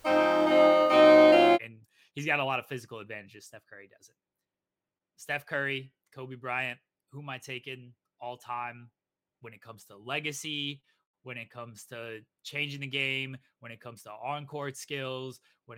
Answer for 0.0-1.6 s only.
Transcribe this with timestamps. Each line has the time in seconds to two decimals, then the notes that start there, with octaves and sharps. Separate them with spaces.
0.05 G#2 F3 C4 D#4
0.47 C4 D#4
0.90 A#2 F#3 C4 D#4
1.33 C#4 F4